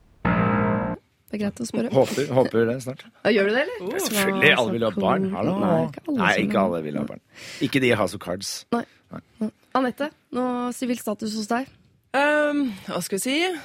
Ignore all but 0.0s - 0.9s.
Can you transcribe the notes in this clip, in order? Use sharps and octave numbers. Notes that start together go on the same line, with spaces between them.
A#1 G#2